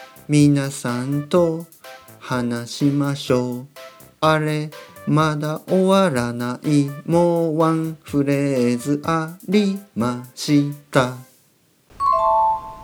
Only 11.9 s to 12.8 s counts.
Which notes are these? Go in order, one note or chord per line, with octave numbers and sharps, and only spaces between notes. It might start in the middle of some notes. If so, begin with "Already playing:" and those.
C#6
C6
E5
A5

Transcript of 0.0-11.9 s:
皆さんと話しましょう。あれ？まだ終わらない。もうワンフレーズありました。